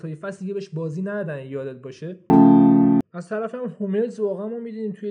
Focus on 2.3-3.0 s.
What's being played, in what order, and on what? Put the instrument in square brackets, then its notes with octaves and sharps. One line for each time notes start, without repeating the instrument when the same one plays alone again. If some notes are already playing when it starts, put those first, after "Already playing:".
Already playing: [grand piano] C#3 F3 A3 G5 A5